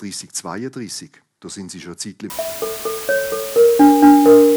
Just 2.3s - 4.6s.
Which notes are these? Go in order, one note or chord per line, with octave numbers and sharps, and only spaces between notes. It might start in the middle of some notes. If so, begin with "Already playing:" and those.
Already playing: B5
E5
A4
A4
C#5
A4
A#4
D4
D4
A#4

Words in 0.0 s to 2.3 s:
30, 32. Da sind sie schon ein Zeitchen